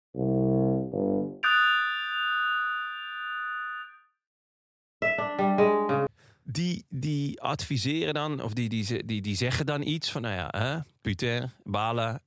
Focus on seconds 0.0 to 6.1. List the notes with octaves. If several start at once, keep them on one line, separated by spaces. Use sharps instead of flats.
C2
G1
D#6 F#6 G6 A6 D7 F7
E5
D4
G3
G#3
C#3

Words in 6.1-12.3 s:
die, die adviseren dan, of die, die, die, die zeggen dan iets van, nou ja, hè, putain, balen.